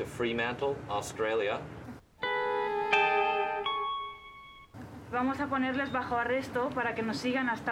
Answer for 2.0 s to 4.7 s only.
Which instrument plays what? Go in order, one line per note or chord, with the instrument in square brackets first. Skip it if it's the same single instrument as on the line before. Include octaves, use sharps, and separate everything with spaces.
[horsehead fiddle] G#4 A4 [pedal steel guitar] B4
[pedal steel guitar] D#5 G5 A5
C#6